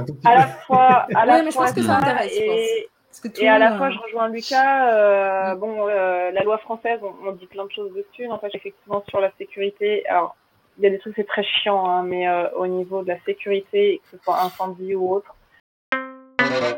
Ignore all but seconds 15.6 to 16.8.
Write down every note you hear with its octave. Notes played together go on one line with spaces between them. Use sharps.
C4
C3 B3
B2
A#2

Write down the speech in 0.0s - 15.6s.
tout petit À la fois, à la Ouais, mais je fois pense que ça intéresse, et, parce que tout et à la fois, je rejoins Lucas. euh, bon, euh, la loi française, on, on dit plein de choses dessus. N'empêche, effectivement, sur la sécurité, alors, il y a des trucs, c'est très chiant, hein, mais euh, au niveau de la sécurité, que ce soit incendie ou autre,